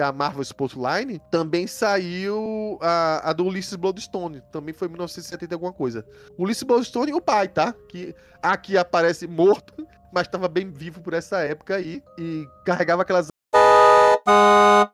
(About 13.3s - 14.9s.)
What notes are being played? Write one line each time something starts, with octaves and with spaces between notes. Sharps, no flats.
G#4 B4 D#5 A5
G#3 F#5 D#6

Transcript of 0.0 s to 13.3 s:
a Marvel Spotline, também saiu a, a do Ulysses Bloodstone. Também foi em 1970 alguma coisa. Ulysses Bloodstone o pai, tá? Que aqui aparece morto mas estava bem vivo por essa época aí e carregava aquelas